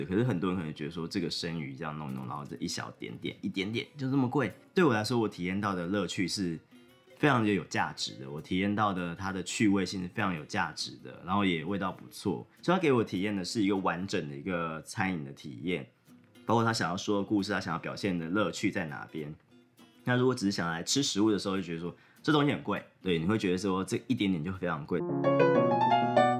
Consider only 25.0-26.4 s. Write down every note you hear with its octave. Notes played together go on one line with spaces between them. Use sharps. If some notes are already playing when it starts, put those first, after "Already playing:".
Already playing: F3
C#3
C#3 C#5
F3 B4
B2 C#5
B2 G#5
A5
B2 F5 G#5
B2
B2 D5 F#5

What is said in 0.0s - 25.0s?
可是很多人可能觉得说，这个生鱼这样弄弄，然后这一小点点，一点点就这么贵。对我来说，我体验到的乐趣是。非常的有价值的，我体验到的它的趣味性是非常有价值的，然后也味道不错，所以他给我体验的是一个完整的一个餐饮的体验，包括他想要说的故事，他想要表现的乐趣在哪边。那如果只是想来吃食物的时候，就觉得说这东西很贵，对，你会觉得说这一点点就非常贵。